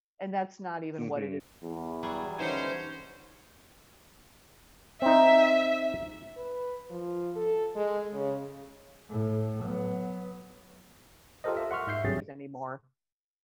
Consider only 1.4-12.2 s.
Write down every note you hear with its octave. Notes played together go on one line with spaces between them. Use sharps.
E2
F#3 G3 G#4
D3 E3 C#4 D#4 C5
C4 D#4 E5
B4
F3
A4
G#3
C#3
A2
F#3 B3
F4 G4 A4 A#4 C5 D#5
E5
F#5 C6 C#6 F6
G#2 E5 G6 C7
G#1 G2 C3 F#3 G#4 A6